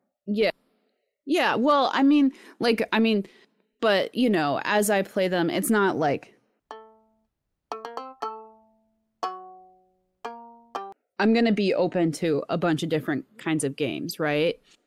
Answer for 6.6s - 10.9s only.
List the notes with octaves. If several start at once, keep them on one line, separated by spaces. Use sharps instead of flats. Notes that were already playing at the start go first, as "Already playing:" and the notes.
A3
A3
A#3
C4
A3 A4
F#3 F#4
A#3 A#4
G3 G4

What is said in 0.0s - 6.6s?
Yeah. Yeah. Well, I mean, like, I mean, but, you know, as I play them, it's not like